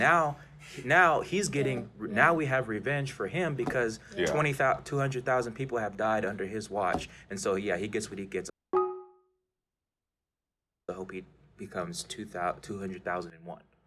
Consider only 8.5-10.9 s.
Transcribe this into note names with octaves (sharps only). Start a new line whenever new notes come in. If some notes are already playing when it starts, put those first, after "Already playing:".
F#4 G#5 D#6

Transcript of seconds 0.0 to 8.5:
Now, now he's getting, now we have revenge for him because Yeah. 20,000, 200,000 people have died under his watch. And so, yeah, he gets what he gets.